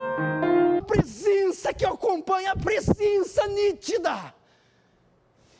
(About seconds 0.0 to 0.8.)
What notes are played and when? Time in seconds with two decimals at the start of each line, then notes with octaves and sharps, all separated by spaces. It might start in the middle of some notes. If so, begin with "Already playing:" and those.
Already playing: A#3 C5
0.18 D#3
0.42 F4